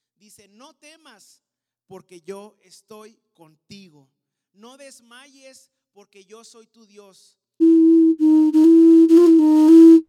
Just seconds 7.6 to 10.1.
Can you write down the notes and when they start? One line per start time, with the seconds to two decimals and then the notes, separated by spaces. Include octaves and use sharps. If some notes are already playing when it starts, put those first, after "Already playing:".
Already playing: E4
8.19 D#4
8.53 D#4
8.64 E4
9.08 E4
9.17 F4
9.26 E4
9.39 D#4
9.68 E4